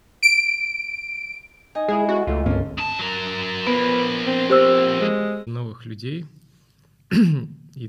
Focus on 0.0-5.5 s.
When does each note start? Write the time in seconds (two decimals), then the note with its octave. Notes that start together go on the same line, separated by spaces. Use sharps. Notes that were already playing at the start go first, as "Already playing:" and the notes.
0.23 D7
1.75 D#4 D#5 G#5
1.88 G#3 E4 G#4
2.09 C#4 F#4 A4
2.27 C#2 A3 F4
2.46 D2 G2 A#3 C4 C#4 F4 A4
2.78 C#3 A5
2.99 F#3 A#4
3.67 F3 A#3 B3 B4
4.26 C4
4.50 C4 G4 C5 E6
5.00 G#3